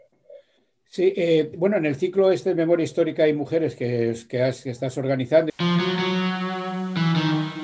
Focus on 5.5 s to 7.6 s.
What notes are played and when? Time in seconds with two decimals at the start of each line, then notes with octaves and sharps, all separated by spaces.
5.60 F3
5.80 F#3
5.99 F#3
6.97 E3
7.16 D#3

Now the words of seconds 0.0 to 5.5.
Sí, eh, bueno, en el ciclo este de Memoria Histórica y Mujeres que, estás organizando